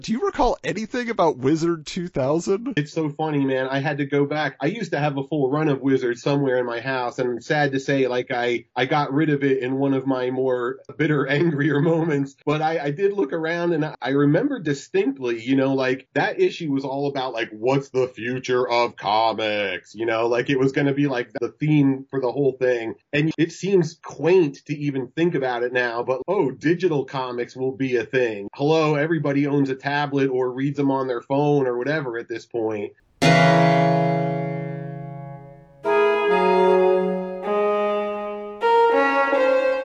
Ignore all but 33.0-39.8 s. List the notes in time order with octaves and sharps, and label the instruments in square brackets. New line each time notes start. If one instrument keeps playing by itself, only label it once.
[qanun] C#3 E3 A#4 B4
[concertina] A3 E4 A#4 [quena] G#4
[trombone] F#3 [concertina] F5 A#5
[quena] G#4
[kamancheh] G#3
A#4
C#4
C5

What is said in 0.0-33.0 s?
Do you recall anything about Wizard 2000? It's so funny, man. I had to go back. I used to have a full run of Wizard somewhere in my house, and sad to say, like I, I got rid of it in one of my more bitter, angrier moments. But I, I did look around and I remember distinctly, you know, like that issue was all about like, what's the future of comics? You know, like it was going to be like the theme for the whole thing. And it seems quaint to even think about it now, but oh, digital comics will be a thing. Hello, everybody owns a tablet or reads them on their phone or whatever at this point.